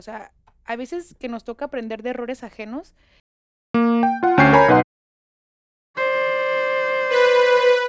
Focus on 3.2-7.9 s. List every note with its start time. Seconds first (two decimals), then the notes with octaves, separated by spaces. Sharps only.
3.74 A#3
4.03 G5
4.23 F4 F#5
4.38 D2 C#4 G5 C#6 G6 C7
4.53 A#4 C#5 G#5 A#5 B5
4.68 B1 D#4 B4 F#5 C6
5.97 C5 D5
7.10 B4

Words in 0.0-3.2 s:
O sea, hay veces que nos toca aprender de errores ajenos,